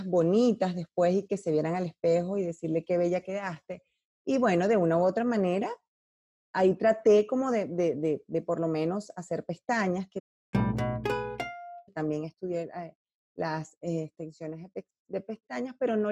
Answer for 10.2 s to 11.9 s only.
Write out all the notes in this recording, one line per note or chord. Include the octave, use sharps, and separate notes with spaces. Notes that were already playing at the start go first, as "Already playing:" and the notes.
B1 A2 G3
B2
G#4 B4
F5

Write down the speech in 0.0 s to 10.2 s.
bonitas después y que se vieran al espejo y decirle qué bella quedaste. Y bueno, de una u otra manera, ahí traté como de, de, de, por lo menos hacer pestañas, que